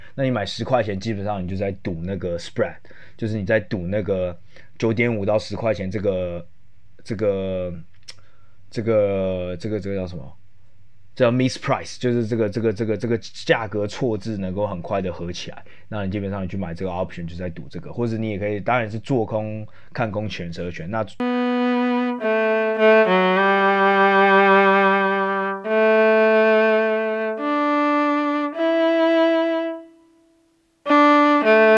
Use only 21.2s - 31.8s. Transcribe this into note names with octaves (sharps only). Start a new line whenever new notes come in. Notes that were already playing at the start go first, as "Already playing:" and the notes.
Already playing: B3
A3
A3
F#3
G3
A3
D4
E4
D4
A3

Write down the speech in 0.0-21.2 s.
那你买十块钱，基本上你就在赌那个 spread，就是你在赌那个九点五到十块钱这个这个这个这个这个叫什么？叫 misprice，就是这个这个这个这个价格错字能够很快的合起来，那你基本上你去买这个 option 就在赌这个，或者你也可以，当然是做空看空选择权，那